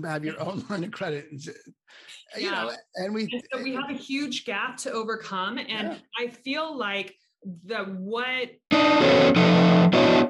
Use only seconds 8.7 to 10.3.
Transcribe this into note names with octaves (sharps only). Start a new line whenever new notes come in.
D4 D#4
B3 C#4 F#4 A4 C5 C#5
F3 D#4 A4 D#5
B3 D4 E4 F#4 C#5 D#5